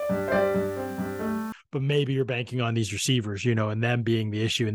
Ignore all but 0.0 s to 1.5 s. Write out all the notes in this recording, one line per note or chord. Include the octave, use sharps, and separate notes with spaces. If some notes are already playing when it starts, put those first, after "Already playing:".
Already playing: D5
G2
C5
G3 D5
G2
C4
G2
A3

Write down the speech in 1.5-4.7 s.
But maybe you're banking on these receivers, you know, and them being the issue in